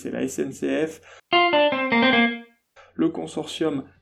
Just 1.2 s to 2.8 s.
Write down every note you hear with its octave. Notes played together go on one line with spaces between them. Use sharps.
F4
D4
C4
A#3
C4
A#3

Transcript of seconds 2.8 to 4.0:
le consortium